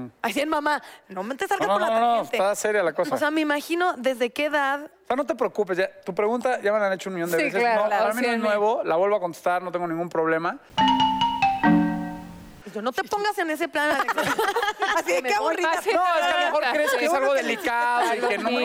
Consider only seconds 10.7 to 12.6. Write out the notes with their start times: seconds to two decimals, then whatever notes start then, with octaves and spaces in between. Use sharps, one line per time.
10.78 G3 C4 A5
10.88 A#5
11.00 A5
11.21 A#5
11.42 G5
11.64 F3 A3 D4